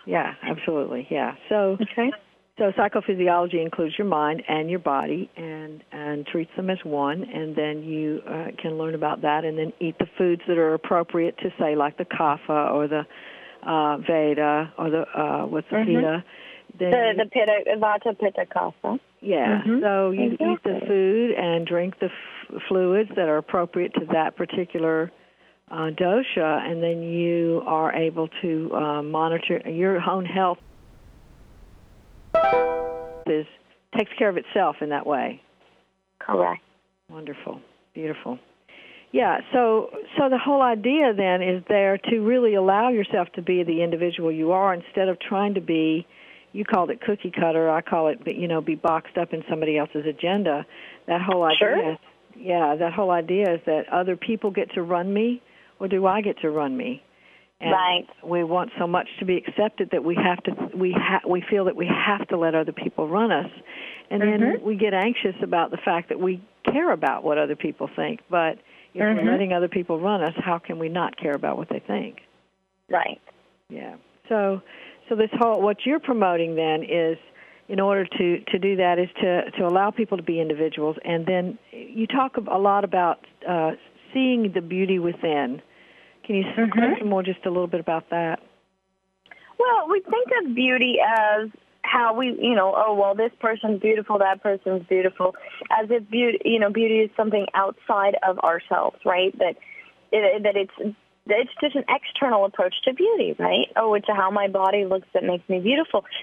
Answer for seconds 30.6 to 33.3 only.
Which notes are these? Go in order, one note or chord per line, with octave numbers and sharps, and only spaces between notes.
E5
G5
B4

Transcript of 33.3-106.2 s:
Is takes care of itself in that way. Correct. Wonderful, beautiful. Yeah, so so the whole idea then is there to really allow yourself to be the individual you are instead of trying to be you called it cookie cutter, I call it you know be boxed up in somebody else's agenda. That whole idea Sure. is, yeah, that whole idea is that other people get to run me or do I get to run me? And Right. we want so much to be accepted that we have to we ha- we feel that we have to let other people run us. And then Mhm. we get anxious about the fact that we care about what other people think, but if Mhm. we're letting other people run us, how can we not care about what they think? Right. Yeah. So, so this whole what you're promoting then is, in order to to do that, is to to allow people to be individuals, and then you talk a lot about uh, seeing the beauty within. Can you say more just a little bit about that? Well, we think of beauty as how we, you know, oh well, this person's beautiful, that person's beautiful, as if beauty, you know, beauty is something outside of ourselves, right? That it, that it's it's just an external approach to beauty, right? Oh, it's how my body looks that makes me beautiful.